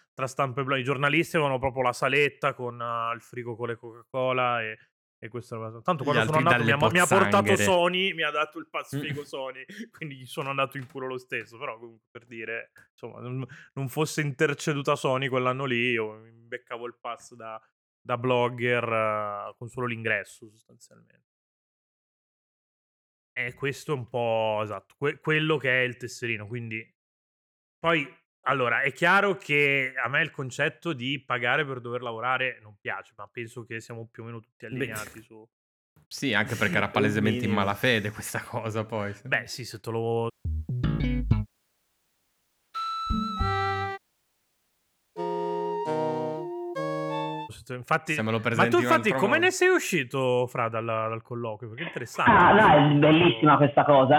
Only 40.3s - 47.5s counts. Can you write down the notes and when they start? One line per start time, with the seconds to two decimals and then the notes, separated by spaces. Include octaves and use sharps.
40.45 D#2
40.69 B2
40.83 A1 D3
41.00 G#1 C#3 B3
41.31 G#2
42.75 E6
43.10 G3 A3
43.40 G2 G4
45.18 F3 G#4 A#5
45.86 B2 D#3
46.37 F4
46.76 D#3 C#5
47.11 A5